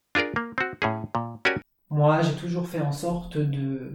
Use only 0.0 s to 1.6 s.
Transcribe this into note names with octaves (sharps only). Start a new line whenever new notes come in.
D4 F4 G#4 A#4 D5
A#3
C4 F#4
A2 C#4 G#4
A#2
C#4 F#4 G4 A#4 D5 G#5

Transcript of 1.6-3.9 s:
Moi, j'ai toujours fait en sorte de.